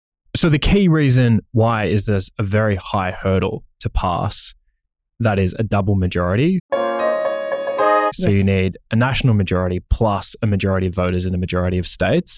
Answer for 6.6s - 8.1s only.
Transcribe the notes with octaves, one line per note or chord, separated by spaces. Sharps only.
A#3 C#4 F4 C5 C#5
D#5
C#5
C#5
C#5
D#4 G#4 C5 D#5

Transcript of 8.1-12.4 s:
So you need a national majority plus a majority of voters in a majority of states.